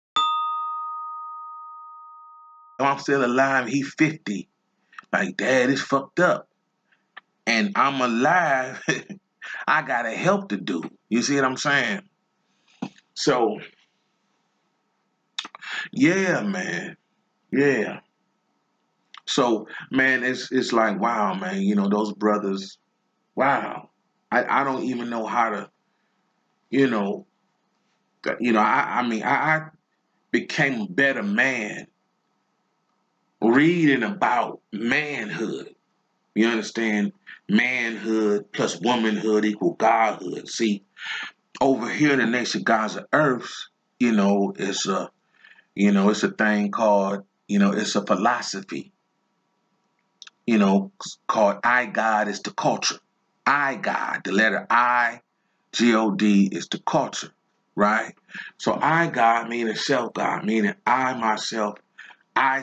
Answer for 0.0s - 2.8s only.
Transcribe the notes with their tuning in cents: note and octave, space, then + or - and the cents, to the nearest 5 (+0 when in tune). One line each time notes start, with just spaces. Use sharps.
A#5 +0 D#6 +0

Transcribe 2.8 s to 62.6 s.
know, I'm still alive. He 50, like dad is fucked up, and I'm alive. I gotta help the dude. You see what I'm saying? So yeah, man. Yeah. So, man, it's it's like wow, man. You know those brothers. Wow. I I don't even know how to. You know. You know. I I mean I, I became a better man reading about manhood. You understand? Manhood plus womanhood equal godhood. See, over here in the nation gods of earth, you know, it's a you know, it's a thing called, you know, it's a philosophy, you know, called I God is the culture. I God, the letter I, G O D is the culture, right? So I God meaning self God, meaning I myself, I